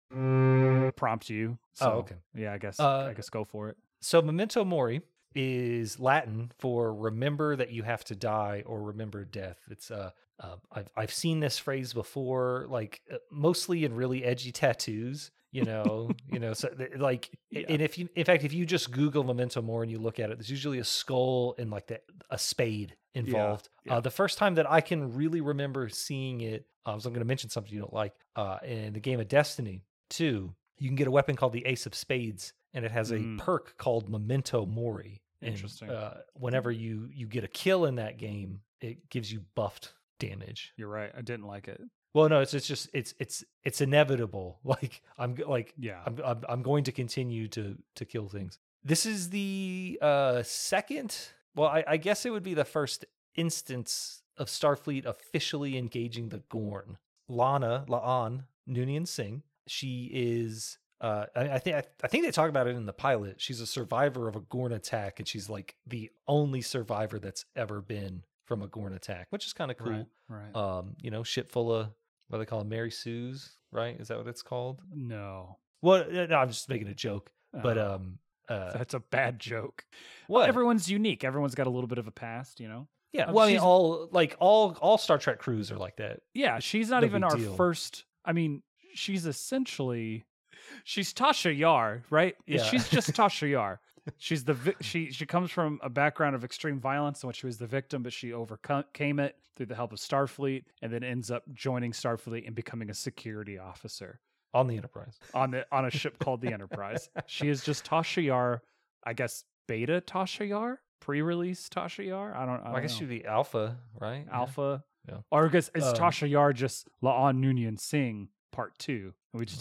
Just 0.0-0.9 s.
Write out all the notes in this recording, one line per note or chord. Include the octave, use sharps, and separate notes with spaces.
C3